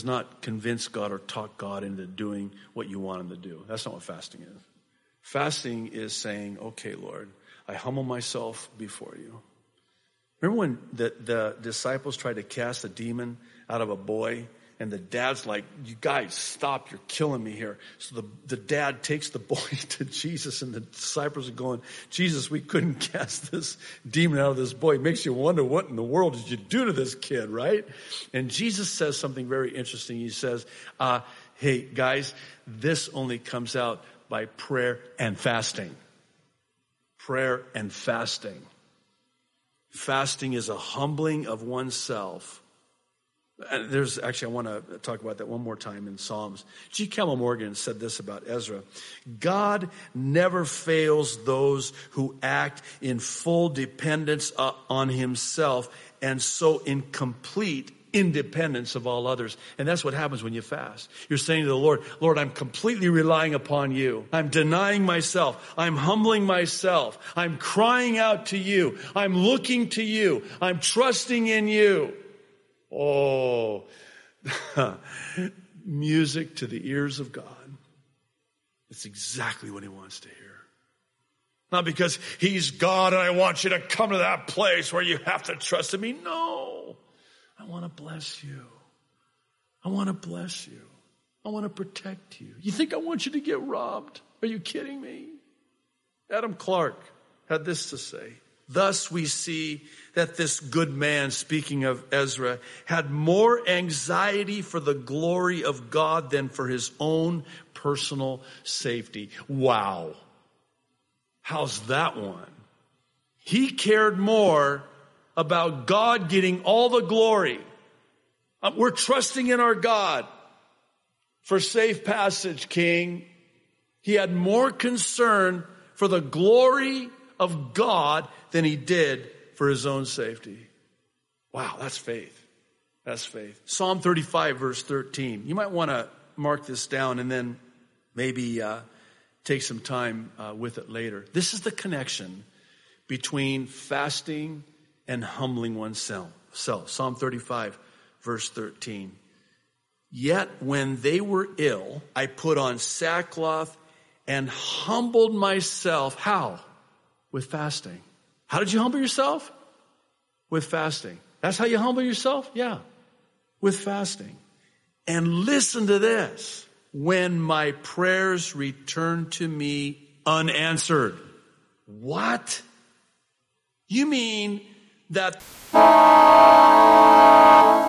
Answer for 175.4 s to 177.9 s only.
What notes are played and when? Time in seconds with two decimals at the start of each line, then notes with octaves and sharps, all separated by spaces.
175.74 A3 C#4 D#4 E4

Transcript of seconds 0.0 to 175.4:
not convince God or talk God into doing what you want him to do. That's not what fasting is. Fasting is saying, okay, Lord, I humble myself before you. Remember when the, the disciples tried to cast a demon out of a boy and the dad's like, you guys stop, you're killing me here. So the, the dad takes the boy to Jesus and the disciples are going, Jesus, we couldn't cast this demon out of this boy. It makes you wonder what in the world did you do to this kid, right? And Jesus says something very interesting. He says, uh, hey guys, this only comes out by prayer and fasting. Prayer and fasting. Fasting is a humbling of oneself and there's actually, I want to talk about that one more time in Psalms. G. Campbell Morgan said this about Ezra. God never fails those who act in full dependence uh, on himself and so in complete independence of all others. And that's what happens when you fast. You're saying to the Lord, Lord, I'm completely relying upon you. I'm denying myself. I'm humbling myself. I'm crying out to you. I'm looking to you. I'm trusting in you. Oh, music to the ears of God. It's exactly what he wants to hear. Not because he's God and I want you to come to that place where you have to trust in me. No. I want to bless you. I want to bless you. I want to protect you. You think I want you to get robbed? Are you kidding me? Adam Clarke had this to say. Thus we see that this good man, speaking of Ezra, had more anxiety for the glory of God than for his own personal safety. Wow. How's that one? He cared more about God getting all the glory. Uh, we're trusting in our God for safe passage, King. He had more concern for the glory of God than he did for his own safety. Wow, that's faith. That's faith. Psalm 35 verse 13. You might want to mark this down and then maybe uh, take some time uh, with it later. This is the connection between fasting and humbling oneself. Psalm 35 verse 13. Yet when they were ill, I put on sackcloth and humbled myself. How? With fasting. How did you humble yourself? With fasting. That's how you humble yourself? Yeah. With fasting. And listen to this. When my prayers return to me unanswered. What? You mean that